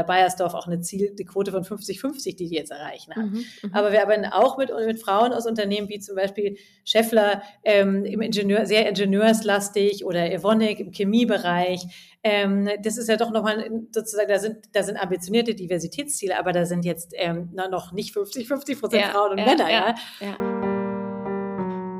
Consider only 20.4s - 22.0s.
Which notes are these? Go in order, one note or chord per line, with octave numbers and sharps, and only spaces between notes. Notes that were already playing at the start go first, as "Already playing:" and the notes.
Already playing: G3 A#3
G3
G3
F#3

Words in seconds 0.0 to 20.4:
Bayersdorf auch eine Ziel, die Quote von 50-50, die die jetzt erreichen hat. Mhm, mhm. Aber wir arbeiten auch mit, mit Frauen aus Unternehmen wie zum Beispiel Scheffler ähm, im Ingenieur, sehr ingenieurslastig oder Evonik im Chemiebereich, ähm, das ist ja doch nochmal sozusagen, da sind, da sind ambitionierte Diversitätsziele, aber da sind jetzt ähm, noch nicht 50, 50 Prozent ja, Frauen und ja, Männer, ja, ja.